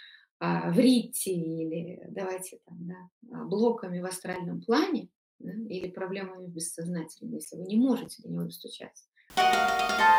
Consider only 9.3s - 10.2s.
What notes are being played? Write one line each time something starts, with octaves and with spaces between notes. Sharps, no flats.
F#4 A#4 D#5 F#5
F5
F5
D#5
F5
A4 C5 D#5 A5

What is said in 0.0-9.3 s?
а, в рите или давайте там, да, а, блоками в астральном плане да, или проблемами в бессознательном, если вы не можете до него достучаться,